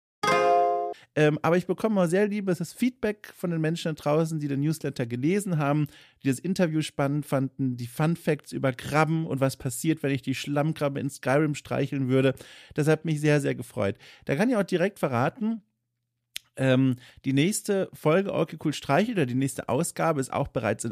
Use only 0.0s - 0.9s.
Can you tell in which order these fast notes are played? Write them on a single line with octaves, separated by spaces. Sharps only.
G#4 C5 F4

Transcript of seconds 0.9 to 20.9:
Ähm, aber ich bekomme auch sehr liebes Feedback von den Menschen da draußen, die den Newsletter gelesen haben, die das Interview spannend fanden, die Fun Facts über Krabben und was passiert, wenn ich die Schlammkrabbe in Skyrim streicheln würde. Das hat mich sehr, sehr gefreut. Da kann ich auch direkt verraten, ähm, die nächste Folge Orky Cool Streichel oder die nächste Ausgabe ist auch bereits in